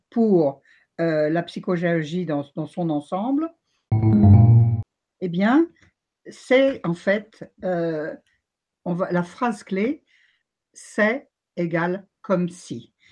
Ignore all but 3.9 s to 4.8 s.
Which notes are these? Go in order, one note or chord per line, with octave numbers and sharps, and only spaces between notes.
A2
A2
G#3
G2
A#2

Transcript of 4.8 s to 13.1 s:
eh bien, c'est en fait euh, la phrase clé, c'est égal comme si.